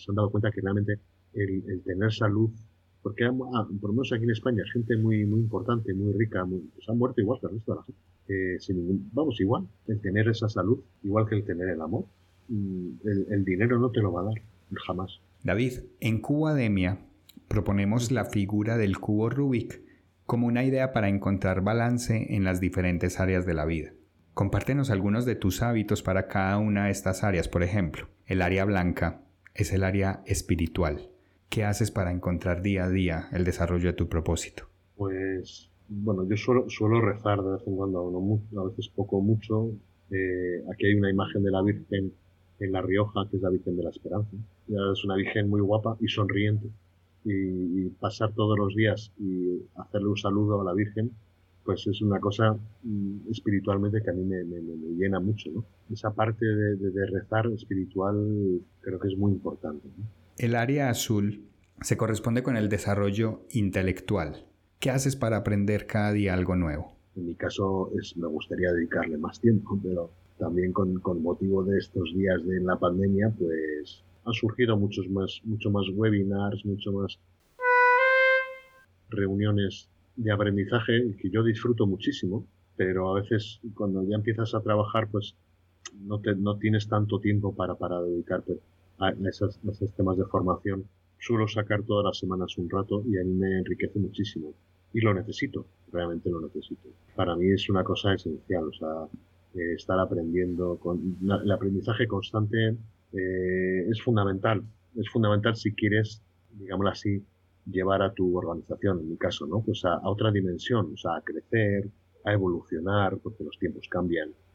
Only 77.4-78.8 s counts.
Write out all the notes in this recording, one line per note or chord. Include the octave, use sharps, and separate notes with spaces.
B4
C5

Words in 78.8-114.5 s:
reuniones de aprendizaje que yo disfruto muchísimo, pero a veces cuando ya empiezas a trabajar, pues no, te, no tienes tanto tiempo para, para dedicarte a esos, a esos temas de formación. Suelo sacar todas las semanas un rato y a mí me enriquece muchísimo. Y lo necesito, realmente lo necesito. Para mí es una cosa esencial, o sea, eh, estar aprendiendo, con, el aprendizaje constante eh, es fundamental es fundamental si quieres, digámoslo así, llevar a tu organización, en mi caso, ¿no? Pues a, a, otra dimensión, o sea, a crecer, a evolucionar, porque los tiempos cambian,